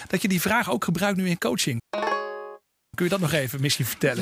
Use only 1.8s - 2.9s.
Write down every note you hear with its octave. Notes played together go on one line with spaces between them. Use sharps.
G#3 F#4 G#4 A4 C#5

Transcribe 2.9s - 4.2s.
Kun je dat nog even misschien vertellen?